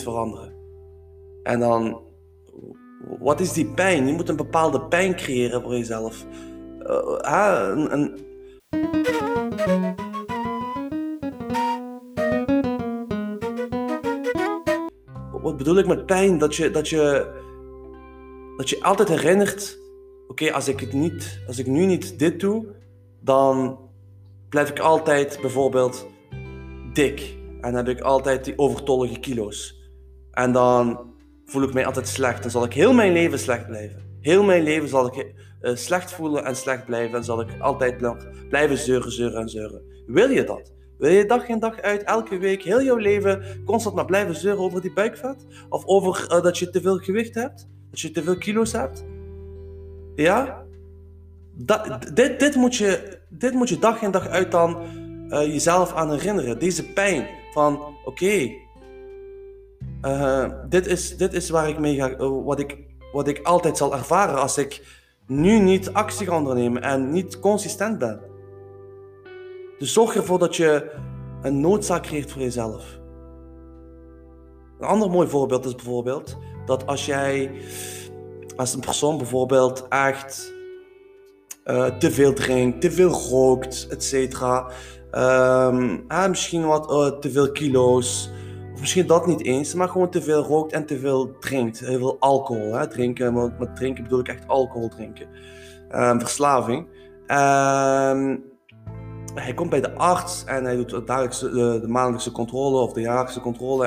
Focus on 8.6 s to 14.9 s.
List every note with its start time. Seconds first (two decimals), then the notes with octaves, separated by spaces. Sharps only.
8.73 D#4
8.83 E4
8.94 D#4
9.05 B4
9.08 D#4 A#4
9.20 C#4 G#4
9.27 A#4
9.36 A#3
9.52 G#3
9.58 D#5
9.67 F#3 C#5
9.83 E5
9.98 G#3 B5
10.13 C#6
10.29 A#3 B5
10.36 A#5
10.44 A#3 B5
10.61 B3
10.76 C#4
10.92 D#4
11.23 C#4
11.32 B3
11.40 A#3
11.50 B3 A#5
12.17 A#3 D#5
12.32 B3
12.48 C#4
12.64 B3
12.79 A#3
13.11 G#3
13.42 A#3 A#4
13.57 B4
13.72 B3
13.88 D#4
14.04 C#4 A#4
14.25 B4
14.35 E4 F#4
14.46 G#4
14.67 E4 D#5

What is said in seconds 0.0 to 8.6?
veranderen. En dan, wat is die pijn? Je moet een bepaalde pijn creëren voor jezelf. Uh, een,